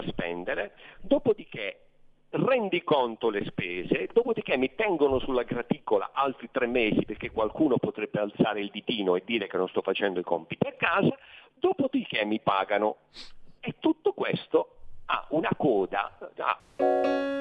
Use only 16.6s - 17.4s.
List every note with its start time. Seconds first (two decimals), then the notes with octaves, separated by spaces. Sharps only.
16.79 C#4 F#4 B4 D#5 F#5
17.04 C#4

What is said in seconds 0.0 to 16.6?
a spendere, dopodiché rendi conto le spese, dopodiché mi tengono sulla graticola altri tre mesi perché qualcuno potrebbe alzare il ditino e dire che non sto facendo i compiti a casa, dopodiché mi pagano. E tutto questo ha una coda, ha